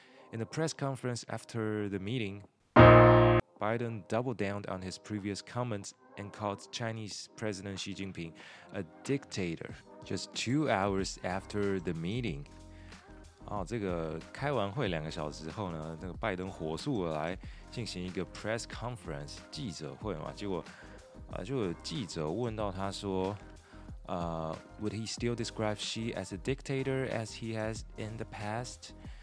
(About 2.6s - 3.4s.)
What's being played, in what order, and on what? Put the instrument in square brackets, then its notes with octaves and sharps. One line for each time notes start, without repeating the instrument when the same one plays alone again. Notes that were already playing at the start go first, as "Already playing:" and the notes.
[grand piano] A#1 A#2 D#4